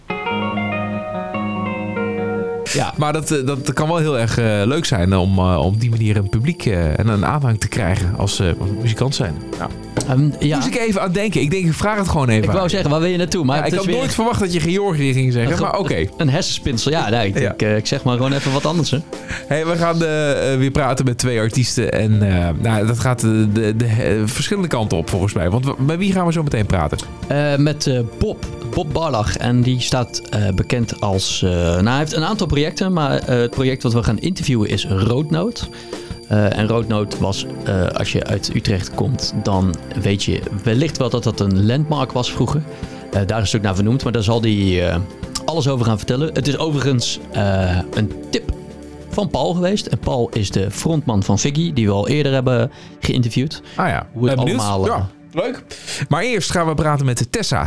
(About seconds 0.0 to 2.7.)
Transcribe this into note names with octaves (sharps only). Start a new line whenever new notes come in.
F#3 G#4
G#2 A#4
C#5
G#2 F5
F#3 D#5
F#3
F#3
G#2 C#5
F#3
C5
G#2
G#2 A#4
F#3
F#3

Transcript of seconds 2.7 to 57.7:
Ja. Maar dat, eh, dat kan wel heel erg eh, leuk zijn om, eh, om op die manier een publiek eh, en een aanhang te krijgen als, eh, als muzikant zijn. Ja. Ehm, ja. Moest ik even aan denken. Ik denk, ik vraag het gewoon even. Ik wou zeggen, waar wil je naartoe? Maar Ja, ik had weer nooit verwacht dat je Georgië ging zeggen, maar oké. een hersenspinsel. Ja, nee, ik, Ja. Ik, eh, ik zeg maar gewoon even wat anders. Hè. Hey, we gaan eh, eh, weer praten met twee artiesten. En nou, dat gaat de, de, de, verschillende kanten op volgens mij. Want met wie gaan we zo meteen praten? Met Bob. Bob Barlach. En die staat bekend als... nou, hij heeft een aantal projecten. Maar het project wat we gaan interviewen is Roodnoot. Eh, en Roodnoot was, eh, als je uit Utrecht komt, dan weet je wellicht wel dat dat een landmark was vroeger. Eh, daar is het ook naar vernoemd, maar daar zal hij alles over gaan vertellen. Het is overigens een tip van Paul geweest. En Paul is de frontman van Figgy, die we al eerder hebben geïnterviewd. Ah ja, Hoe het allemaal, Ja, leuk. Maar eerst gaan we praten met Tessa.